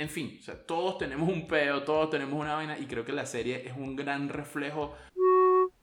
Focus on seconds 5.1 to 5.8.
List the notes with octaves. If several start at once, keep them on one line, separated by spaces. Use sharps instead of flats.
F#4